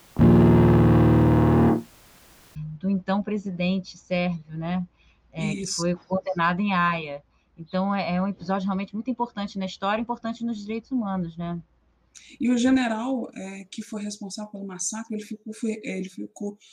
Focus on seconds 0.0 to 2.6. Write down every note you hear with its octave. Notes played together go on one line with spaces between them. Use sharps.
D#2 A#2 F3